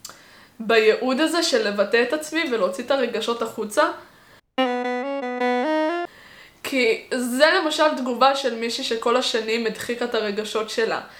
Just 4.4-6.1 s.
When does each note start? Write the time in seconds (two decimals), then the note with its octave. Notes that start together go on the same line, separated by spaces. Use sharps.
4.58 C4
4.66 B3
4.84 B3
5.03 C#4
5.22 B3
5.40 B3
5.64 D#4
5.89 F4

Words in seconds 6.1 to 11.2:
כי זה למשל תגובה של מישהי שכל השנים הדחיקה את הרגשות שלה.